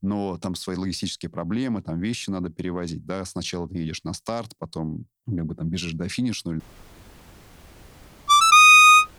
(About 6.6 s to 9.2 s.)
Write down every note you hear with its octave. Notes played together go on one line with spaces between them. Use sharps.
D6
E6
D#6